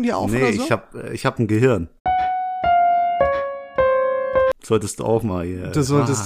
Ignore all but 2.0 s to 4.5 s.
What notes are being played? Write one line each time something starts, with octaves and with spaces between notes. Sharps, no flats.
F#5
F5
C#5
C5
C5